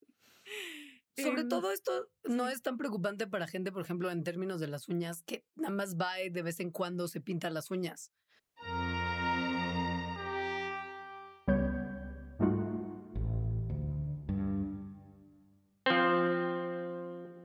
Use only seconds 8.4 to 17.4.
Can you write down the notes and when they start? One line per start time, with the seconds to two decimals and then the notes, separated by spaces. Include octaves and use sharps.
8.62 F2 A#4 A#5
10.17 G4
11.48 C#2 G3 B3 C#5 G6
12.39 G#2 G3 A3 D#4 F4 F#4
13.15 A1
13.70 D2
14.29 G2
15.86 F3 C4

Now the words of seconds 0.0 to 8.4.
Sobre Em, todo esto no es tan preocupante para gente, por ejemplo, en términos de las uñas, que nada más va y de vez en cuando se pinta las uñas.